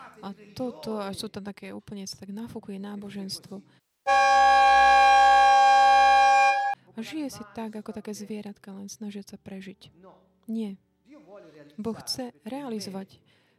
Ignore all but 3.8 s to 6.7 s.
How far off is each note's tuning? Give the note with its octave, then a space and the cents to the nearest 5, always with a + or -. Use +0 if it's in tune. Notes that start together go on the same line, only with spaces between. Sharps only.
C#5 +0 G5 +40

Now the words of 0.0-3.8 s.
a toto a sú tam také úplne sa tak nafúkuje náboženstvo.